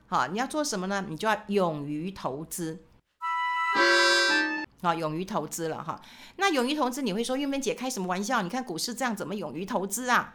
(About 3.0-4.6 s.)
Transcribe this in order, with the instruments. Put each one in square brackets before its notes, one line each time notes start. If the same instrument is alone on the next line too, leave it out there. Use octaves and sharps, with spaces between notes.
[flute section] B5 E6
[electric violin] F4 C#5 [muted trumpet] G4
[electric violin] D#4 A5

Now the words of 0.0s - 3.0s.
好，你要做什么呢？你就要勇于投资。